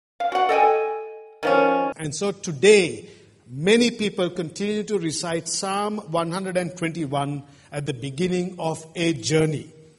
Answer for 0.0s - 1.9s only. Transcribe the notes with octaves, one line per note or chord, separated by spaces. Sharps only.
F5
F#4 F#5
A4 D#5 G5 G#5
D#3 F3 C#4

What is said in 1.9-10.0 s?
And so today, many people continue to recite Psalm 121 at the beginning of a journey.